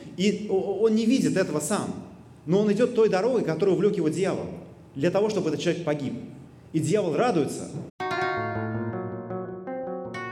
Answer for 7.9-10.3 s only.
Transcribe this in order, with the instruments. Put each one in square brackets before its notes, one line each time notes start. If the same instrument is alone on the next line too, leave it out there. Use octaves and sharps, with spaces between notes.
[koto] D#4 [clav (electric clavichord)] F#4
[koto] F4
[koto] D#4 [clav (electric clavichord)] F#4
[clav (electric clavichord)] A2
A2
A#2
F#3
A#2
F#3
F#3
C4
F#3
A#2
[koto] F#4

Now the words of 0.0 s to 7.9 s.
и он не видит этого сам. Но он идет той дорогой, которую увлек его дьявол для того, чтобы этот человек погиб. И дьявол радуется,